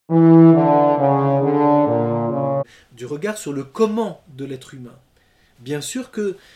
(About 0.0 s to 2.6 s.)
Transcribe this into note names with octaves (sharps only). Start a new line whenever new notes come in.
E3
D3
C#3
D3
A#2
C#3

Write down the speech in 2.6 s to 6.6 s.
du regard sur le comment de l'être humain. Bien sûr que